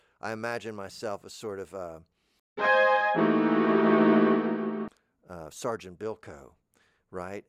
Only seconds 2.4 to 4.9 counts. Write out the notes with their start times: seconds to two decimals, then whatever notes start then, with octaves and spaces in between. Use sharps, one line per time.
2.59 C5 D#5 G#5
3.16 E3 A3 A#3 D#4 F#4 G4